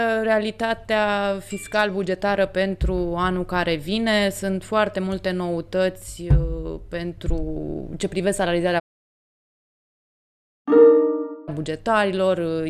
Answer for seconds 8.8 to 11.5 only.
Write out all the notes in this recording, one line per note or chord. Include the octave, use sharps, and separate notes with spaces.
D4 D#4 A#4